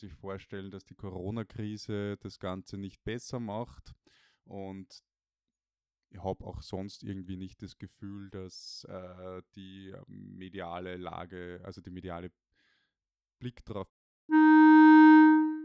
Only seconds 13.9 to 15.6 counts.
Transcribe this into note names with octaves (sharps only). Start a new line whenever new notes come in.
D#4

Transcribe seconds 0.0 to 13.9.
sich vorstellen, dass die Corona-Krise das Ganze nicht besser macht. Und habe auch sonst irgendwie nicht das Gefühl, dass äh, die mediale Lage, also die mediale Blick darauf,